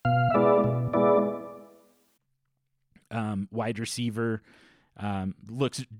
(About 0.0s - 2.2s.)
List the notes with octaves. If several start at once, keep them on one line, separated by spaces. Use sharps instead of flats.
B2 F5
E5
G#3 B3 E4 D5
B2
G#3 B3 E4 D5